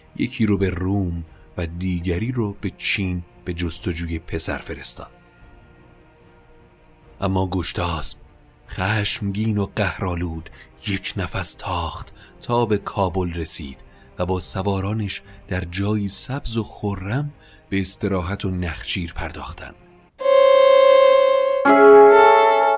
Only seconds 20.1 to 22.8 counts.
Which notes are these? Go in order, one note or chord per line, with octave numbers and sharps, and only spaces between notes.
C5 C#5
C#4 G#4 E5
A4